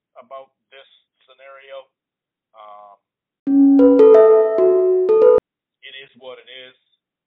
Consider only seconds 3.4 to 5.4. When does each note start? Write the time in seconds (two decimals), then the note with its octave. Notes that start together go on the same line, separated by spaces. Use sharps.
3.47 C#4
3.79 B4
3.99 A4
4.14 E5
4.58 F#4
5.09 A4
5.22 B4